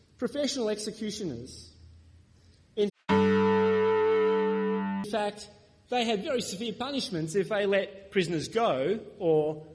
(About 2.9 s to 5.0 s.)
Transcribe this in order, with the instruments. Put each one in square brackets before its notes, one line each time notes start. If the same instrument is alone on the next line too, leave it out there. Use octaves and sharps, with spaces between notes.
[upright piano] G2 [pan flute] A4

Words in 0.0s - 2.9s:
professional executioners. In